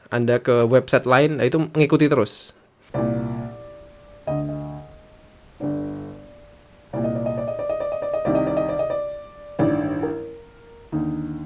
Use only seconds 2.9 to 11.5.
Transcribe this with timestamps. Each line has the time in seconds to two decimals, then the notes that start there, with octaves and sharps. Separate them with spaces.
2.94 C2 A#2 D5
4.27 D2 D3 D#5
4.49 D#5
5.60 G1 G2 D3 D5
6.93 C2 A#2 D5
7.04 D#5
7.15 D5
7.26 D#5
7.37 D5
7.48 D#5
7.59 D5
7.69 D#5
7.80 D5
7.92 D#5
8.02 D5
8.14 D#5
8.25 C2 C3 D#3 D5
8.35 D#5
8.47 D5
8.57 D#5
8.69 D5
8.79 D#5
8.90 D5
9.59 A1 G2 D#3 D5
10.03 A#4
10.92 D#2 D3 D#4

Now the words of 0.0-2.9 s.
Anda ke website lain, nah itu mengikuti terus.